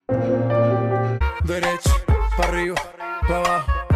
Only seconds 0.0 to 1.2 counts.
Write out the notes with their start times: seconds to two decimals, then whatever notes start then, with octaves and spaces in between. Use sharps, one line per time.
0.09 A#2 C4
0.30 C4
0.50 D5
0.70 G4
0.91 G4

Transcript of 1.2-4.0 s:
derecha, pa' arriba, pa' abajo.